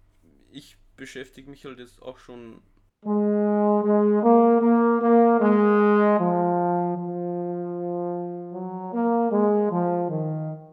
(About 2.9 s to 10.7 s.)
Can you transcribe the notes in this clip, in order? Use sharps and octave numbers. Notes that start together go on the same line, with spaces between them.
G#3
G#3
A#3
A#3
A#3
G#3
F3
F3
F#3
A#3
G#3
F3
D#3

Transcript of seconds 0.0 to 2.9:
ich beschäftige mich halt jetzt auch schon